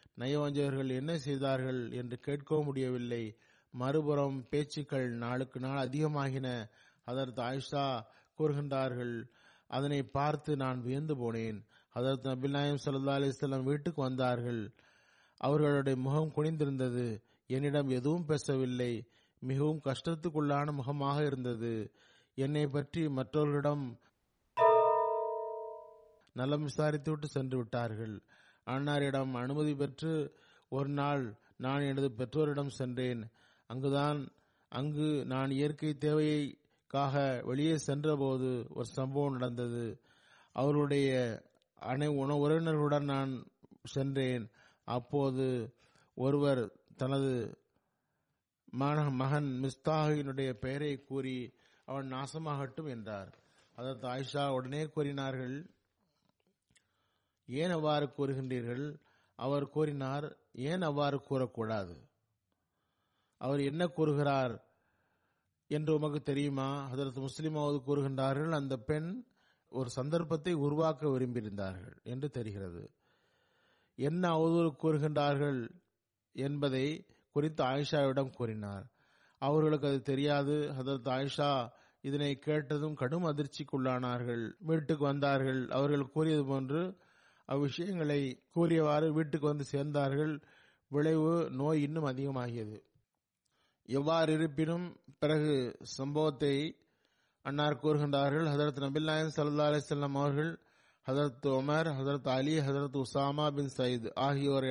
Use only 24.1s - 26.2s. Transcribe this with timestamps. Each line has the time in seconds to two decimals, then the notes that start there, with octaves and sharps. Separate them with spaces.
24.57 A4 A#4 D#5 E5 A#5 B5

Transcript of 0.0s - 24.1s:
நயவஞ்சகர்கள் என்ன செய்தார்கள் என்று கேட்கவும் முடியவில்லை. மறுபுறம் பேச்சுக்கள் நாளுக்கு நாள் அதிகமாகின. அதற்கு ஆயிஷா கூறுகின்றார்கள் அதனை பார்த்து நான் வியந்து போனேன். அதற்கு நபில் நாயம் சல்லா அலிஸ்லாம் வீட்டுக்கு வந்தார்கள். அவர்களுடைய முகம் குனிந்திருந்தது. என்னிடம் எதுவும் பேசவில்லை. மிகவும் கஷ்டத்துக்குள்ளான முகமாக இருந்தது. என்னை பற்றி மற்றவர்களிடம்